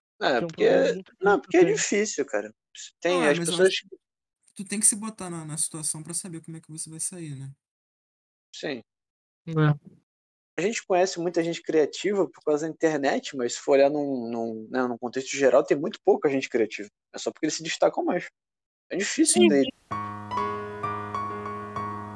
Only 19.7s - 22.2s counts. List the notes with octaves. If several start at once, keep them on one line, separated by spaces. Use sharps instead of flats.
G#2 C#6
B5
G#3 C#6
G#2 D6
C#6
G#3
C#6
G#2 C#6